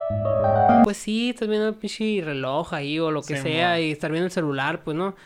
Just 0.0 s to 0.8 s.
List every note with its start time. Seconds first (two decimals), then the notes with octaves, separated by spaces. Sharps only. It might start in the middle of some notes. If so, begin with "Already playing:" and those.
Already playing: D5 E5
0.10 G#2
0.25 C#5 D#5
0.40 G#2 G5
0.56 F#5
0.69 A#3 D#5 F5